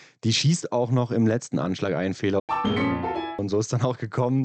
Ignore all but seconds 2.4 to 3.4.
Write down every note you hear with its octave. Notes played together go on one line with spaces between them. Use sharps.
G5 A5 C#6 D6 E6
A#1 G2 A#3 G#4 G7
A#2 F3 C#4 C6 B6 C#7
F2
F4 F#4 A4
E4 D5 G#5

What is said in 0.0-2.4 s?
die schießt auch noch im letzten Anschlag einen Fehler.